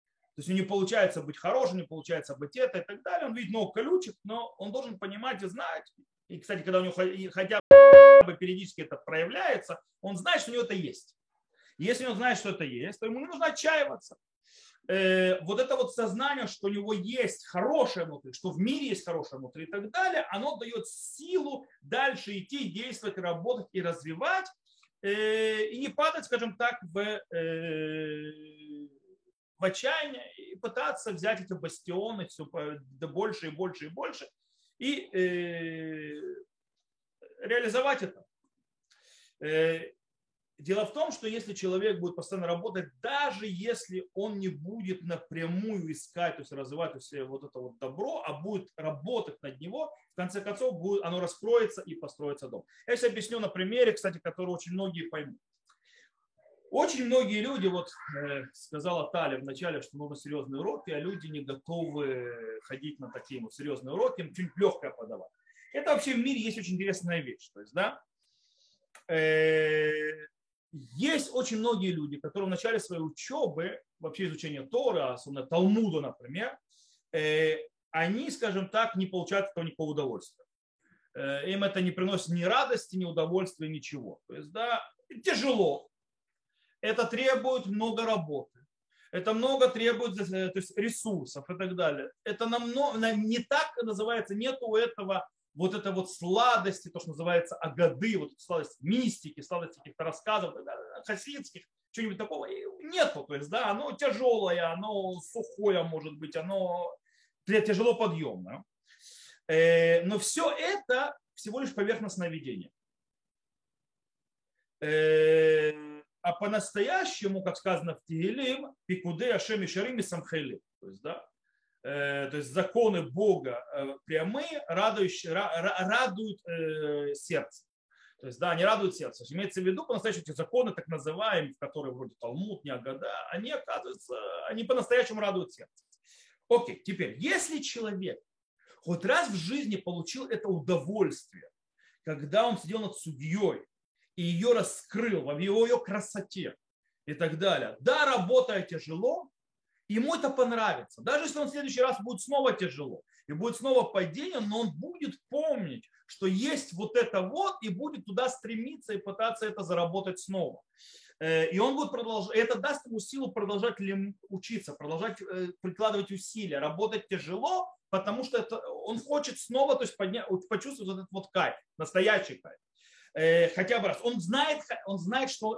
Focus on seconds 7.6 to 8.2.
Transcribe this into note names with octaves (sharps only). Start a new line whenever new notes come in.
C#5
C#5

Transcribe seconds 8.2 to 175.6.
бы периодически это проявляется, он знает, что у него это есть. если он знает, что это есть, то ему не нужно отчаиваться. Э, вот это вот сознание, что у него есть хорошее внутри, что в мире есть хорошее внутри и так далее, оно дает силу дальше идти, действовать, работать и развивать, э, и не падать, скажем так, в, э, в отчаяние и пытаться взять эти бастионы все больше и больше и больше и реализовать это. Э, дело в том, что если человек будет постоянно работать, даже если он не будет напрямую искать, то есть развивать то есть вот это вот добро, а будет работать над него, в конце концов будет, оно раскроется и построится дом. Я сейчас объясню на примере, кстати, который очень многие поймут. Очень многие люди, вот э, сказала Таля в начале, что нужно серьезные уроки, а люди не готовы ходить на такие вот серьезные уроки, им чуть легкое подавать. Это вообще в мире есть очень интересная вещь. То есть, да, э, есть очень многие люди, которые в начале своей учебы, вообще изучения Тора, особенно Талмуда, например, э, они, скажем так, не получают этого никакого удовольствия. Э, им это не приносит ни радости, ни удовольствия, ничего. То есть, да, тяжело. Это требует много работы. Это много требует то есть, ресурсов и так далее. Это намного, не так называется, нету этого вот это вот сладости, то, что называется агады, вот сладость мистики, сладость каких-то рассказов, хасидских, чего-нибудь такого нету. То есть, да, оно тяжелое, оно сухое, может быть, оно тяжело подъемное. Э, но все это всего лишь поверхностное видение. Э, а по-настоящему, как сказано в Тигелим, пикуде Ашем и Шарим и Самхели. То есть, да, э, то есть законы Бога прямые радующие, радуют сердце. То есть, да, они радуют сердце. Имеется в виду, по-настоящему эти законы, так называемые, которые вроде Талмуд, Неагада, они, оказываются, они по-настоящему радуют сердце. Окей, теперь, если человек хоть раз в жизни получил это удовольствие, когда он сидел над судьей и ее раскрыл в ее красоте и так далее. Да, работая тяжело, ему это понравится. Даже если он в следующий раз будет снова тяжело и будет снова падение, но он будет помнить, что есть вот это вот и будет туда стремиться и пытаться это заработать снова. Э, и он будет продолжать, это даст ему силу продолжать учиться, продолжать э, прикладывать усилия, работать тяжело, потому что это, он хочет снова то есть, поднять, почувствовать этот вот кайф, настоящий кайф. Э, хотя бы раз. Он знает, он знает, что